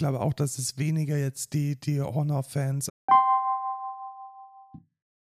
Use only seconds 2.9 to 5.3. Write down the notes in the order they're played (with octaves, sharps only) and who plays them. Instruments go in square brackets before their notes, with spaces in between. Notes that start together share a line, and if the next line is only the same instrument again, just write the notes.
[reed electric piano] G5 C6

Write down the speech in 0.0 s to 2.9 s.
glaube auch, dass es weniger jetzt die, die Honor-Fans